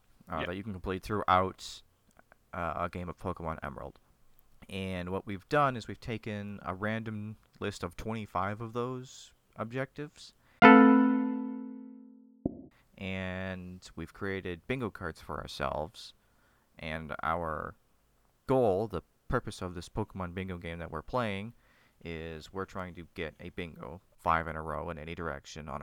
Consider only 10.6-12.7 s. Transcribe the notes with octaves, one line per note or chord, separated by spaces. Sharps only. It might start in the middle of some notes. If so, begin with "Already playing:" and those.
A3 C4 A4 B4 F5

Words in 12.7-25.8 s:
and we've created bingo cards for ourselves. And our goal, the purpose of this Pokemon bingo game that we're playing, is we're trying to get a bingo five in a row in any direction on